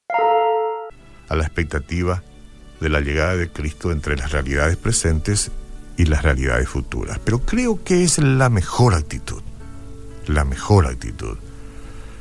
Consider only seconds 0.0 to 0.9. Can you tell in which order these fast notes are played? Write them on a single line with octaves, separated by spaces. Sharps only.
F5 A#5 A4